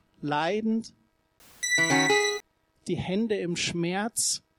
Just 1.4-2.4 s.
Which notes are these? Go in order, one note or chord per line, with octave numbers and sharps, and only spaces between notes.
B6
E3
D#3 C#4 F#4
G#4